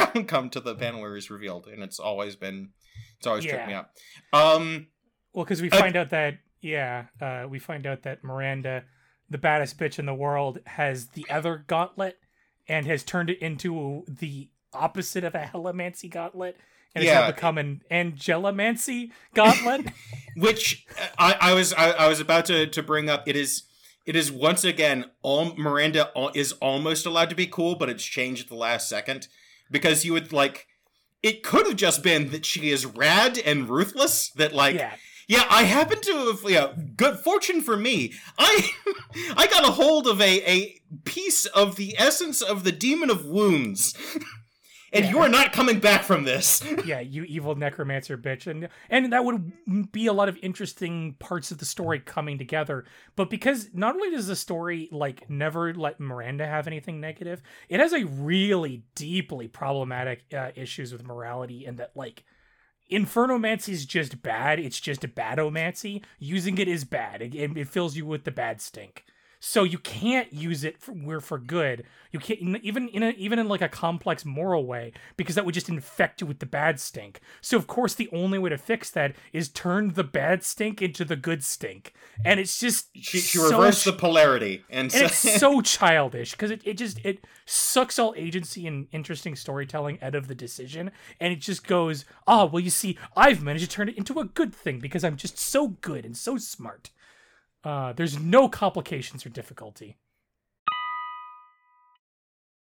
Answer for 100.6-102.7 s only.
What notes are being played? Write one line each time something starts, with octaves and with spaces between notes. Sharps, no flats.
B5 D#6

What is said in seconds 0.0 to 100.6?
come to the panel where he's revealed, and it's always been it's always tripped me Yeah. up. Um, Well, because we Uh, find out that yeah, uh, we find out that Miranda, the baddest bitch in the world, has the other gauntlet and has turned it into the opposite of a Hellomancy gauntlet, and it's Yeah. now become an Angelamancy gauntlet. which uh, I, I was I, I was about to, to bring up. It is it is once again all Miranda is almost allowed to be cool, but it's changed at the last second because you would like it could have just been that she is rad and ruthless. That like yeah, Yeah, I happen to have. Yeah, good fortune for me. I I got a hold of a a piece of the essence of the demon of wounds. And Yeah. you are not coming back from this. yeah, you evil necromancer bitch, and and that would be a lot of interesting parts of the story coming together. But because not only does the story like never let Miranda have anything negative, it has a really deeply problematic uh, issues with morality, and that like. Infernomancy is just bad. It's just a badomancy. Using it is bad. It, it, it fills you with the bad stink. So you can't use it for, where for good. You can't even in a, even in like a complex moral way because that would just infect you with the bad stink. So of course the only way to fix that is turn the bad stink into the good stink, and it's just She, she so reversed ch- the polarity, and, and so, it's so childish because it, it just it sucks all agency and interesting storytelling out of the decision and it just goes oh well you see i've managed to turn it into a good thing because i'm just so good and so smart uh there's no complications or difficulty